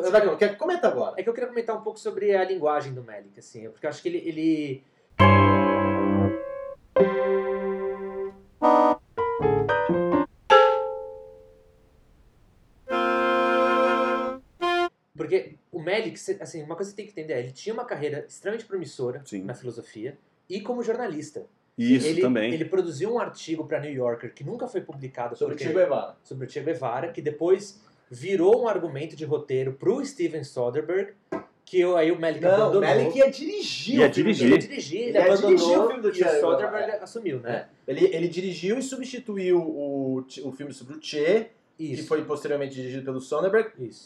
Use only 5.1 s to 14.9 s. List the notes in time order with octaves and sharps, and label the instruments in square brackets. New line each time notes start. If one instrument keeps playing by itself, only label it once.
[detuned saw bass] G2 [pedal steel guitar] E4 C6 [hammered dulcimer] C5 C#5 G#5
[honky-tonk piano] G3 C5
[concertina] B3 D4 D#4
[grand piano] A#4 B5
A1 D3 G#4 A4
B4 D5 A#5 D#6 G6
F3 C5
C#4 D4 A#5 C6
[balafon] G#4 A4 C5 G#5 A5
[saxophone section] A#3 C4 F4 C5
F4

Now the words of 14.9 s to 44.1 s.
porque o Melick, assim, uma coisa que você tem que entender é, ele tinha uma carreira extremamente promissora Sim. na filosofia e como jornalista. Isso ele, também. Ele produziu um artigo para New Yorker que nunca foi publicado Sobre o Che Guevara. sobre o Che Guevara, que depois virou um argumento de roteiro pro Steven Soderbergh, que eu- aí o Melick Não, o abandonou. Malik ia dirigir Ia o filme dirigir. Ele ia dirigir, ele, Ele abandonou dirigir o filme do e Che o Guevara, Soderbergh é. assumiu, né? É. Ele, ele dirigiu e substituiu o, o filme sobre o Che, Isso. que foi posteriormente dirigido pelo Soderbergh, Isso.